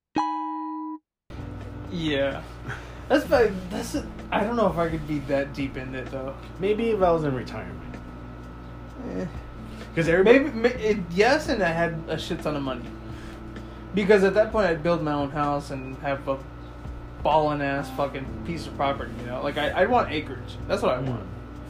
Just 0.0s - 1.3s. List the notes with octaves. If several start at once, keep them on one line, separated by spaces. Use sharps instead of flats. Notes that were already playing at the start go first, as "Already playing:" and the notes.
D#4 G#5 B5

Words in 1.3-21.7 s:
Yeah. That's like that's. A, I don't know if I could be that deep in it though. Maybe if I was in retirement, Eh. because everybody. Maybe ma- it, yes, and I had a shit ton of money. Because at that point, I'd build my own house and have a ballin' ass fucking piece of property. You know, like I, I'd want acreage. That's what I want.